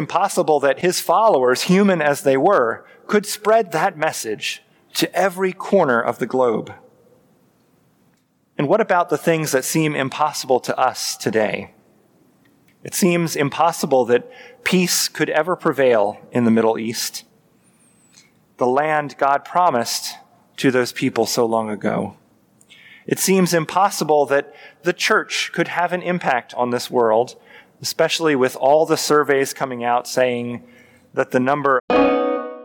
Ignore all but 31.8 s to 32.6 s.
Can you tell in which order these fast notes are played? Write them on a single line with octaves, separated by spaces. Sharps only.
B3 D#4 C#4